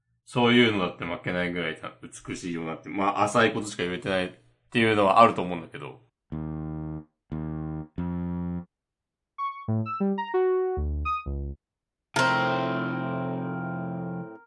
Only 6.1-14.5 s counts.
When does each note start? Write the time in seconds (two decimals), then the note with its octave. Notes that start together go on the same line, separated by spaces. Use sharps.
6.32 D#2
7.32 D#2
7.98 F2
9.38 C#6
9.68 A2
9.86 E6
10.00 G3
10.18 A#5
10.34 F#4
10.77 D2
11.05 D#6
11.26 C#2
12.16 A2 C3 F3 C4 A#4